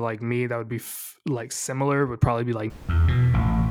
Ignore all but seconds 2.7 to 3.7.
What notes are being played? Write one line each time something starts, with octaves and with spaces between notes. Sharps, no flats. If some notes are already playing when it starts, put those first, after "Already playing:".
E2
B2
A1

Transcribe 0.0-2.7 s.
like me that would be f- like similar would probably be like